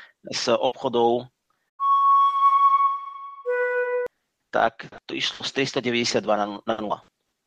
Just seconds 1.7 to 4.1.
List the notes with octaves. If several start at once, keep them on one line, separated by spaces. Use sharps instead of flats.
C#6
B4